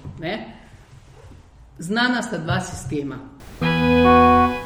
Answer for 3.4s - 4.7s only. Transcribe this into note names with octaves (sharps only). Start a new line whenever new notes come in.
E2 B3 B4 G#5
F#4